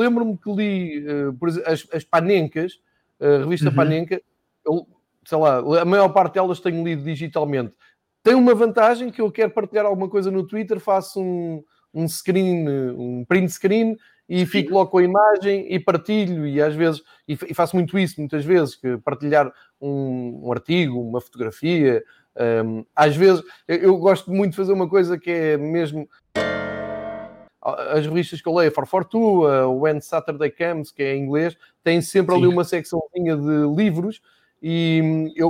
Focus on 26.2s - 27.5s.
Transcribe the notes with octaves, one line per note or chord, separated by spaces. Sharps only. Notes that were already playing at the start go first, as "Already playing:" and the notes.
F#1 A3 D#4 C5 D5 E5 F5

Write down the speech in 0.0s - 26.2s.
lembro-me que li uh, por exemplo, as, as Panencas, a revista uhum. Panenka, eu, sei lá, a maior parte delas tenho lido digitalmente. Tem uma vantagem que eu quero partilhar alguma coisa no Twitter, faço um, um screen, um print screen e fico logo com a imagem e partilho e às vezes e faço muito isso muitas vezes que partilhar um, um artigo uma fotografia um, às vezes eu, gosto muito de fazer uma coisa que é mesmo